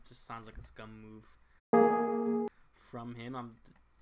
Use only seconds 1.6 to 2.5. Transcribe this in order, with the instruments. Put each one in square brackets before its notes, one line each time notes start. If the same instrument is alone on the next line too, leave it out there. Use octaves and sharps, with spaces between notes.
[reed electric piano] A#3 G#4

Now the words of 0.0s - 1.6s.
just sounds like a scum move